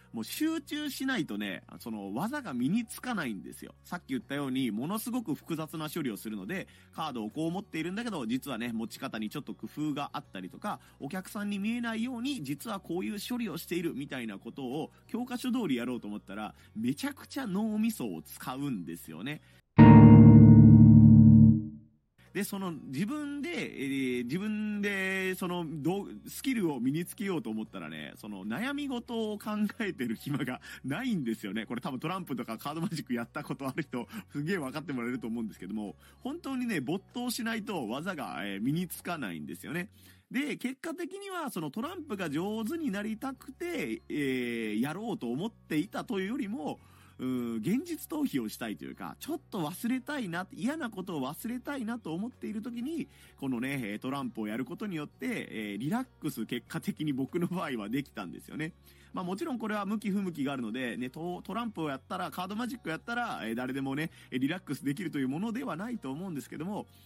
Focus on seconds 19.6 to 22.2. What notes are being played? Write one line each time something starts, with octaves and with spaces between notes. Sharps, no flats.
D2 A2 D#3 A#3 D4 A#5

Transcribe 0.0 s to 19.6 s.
もう集中しないとね、その技が身につかないんですよ。さっき言ったように、ものすごく複雑な処理をするので、カードをこう持っているんだけど、実はね、持ち方にちょっと工夫があったりとか、お客さんに見えないように、実はこういう処理をしているみたいなことを、教科書通りやろうと思ったら、めちゃくちゃ脳みそを使うんですよね。